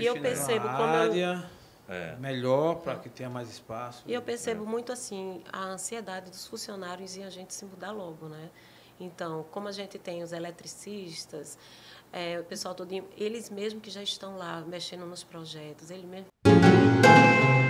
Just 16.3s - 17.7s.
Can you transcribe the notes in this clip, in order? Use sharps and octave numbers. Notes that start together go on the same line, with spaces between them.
A2 F3 C#4 G#4
A#2 F#3 G3 C#4 G5 F#6
D#3 A3 A#3 G4 G#4 C5 G#5
C4
C3